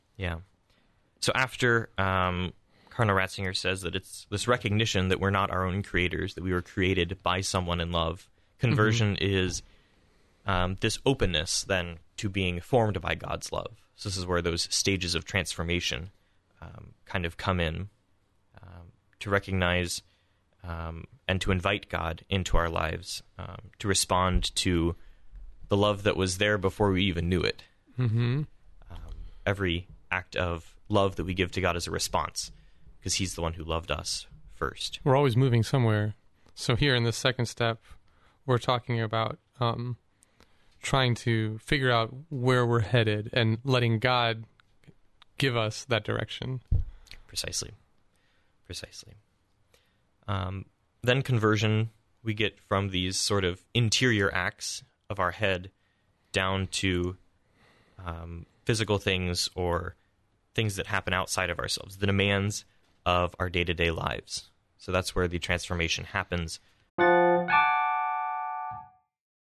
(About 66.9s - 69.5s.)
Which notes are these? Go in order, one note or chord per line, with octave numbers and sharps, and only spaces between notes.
F3 F#5 A6
F#5 G#5 A5 D6